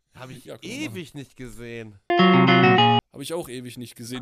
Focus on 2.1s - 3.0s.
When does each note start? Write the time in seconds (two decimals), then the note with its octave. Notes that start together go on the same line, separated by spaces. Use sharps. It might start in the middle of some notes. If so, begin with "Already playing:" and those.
Already playing: F4
2.19 F#3
2.34 C3
2.48 F#3 F4
2.63 A#2 F#4
2.78 A#2 G#4